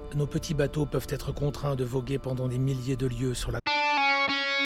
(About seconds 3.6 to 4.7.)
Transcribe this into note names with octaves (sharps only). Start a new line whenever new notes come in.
D4
C#4
C#4